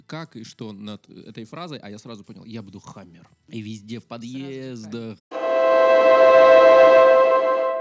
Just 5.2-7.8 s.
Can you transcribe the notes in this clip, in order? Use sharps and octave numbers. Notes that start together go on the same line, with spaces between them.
C5 E5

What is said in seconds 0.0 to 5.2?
как и что над этой фразой, а я сразу понял, я буду хаммер. И везде в подъездах,